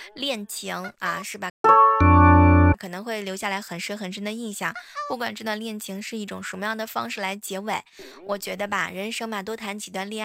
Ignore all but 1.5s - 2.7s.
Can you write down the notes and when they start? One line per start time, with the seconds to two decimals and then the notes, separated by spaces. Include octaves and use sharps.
1.64 A4 C#5
2.01 F2 D4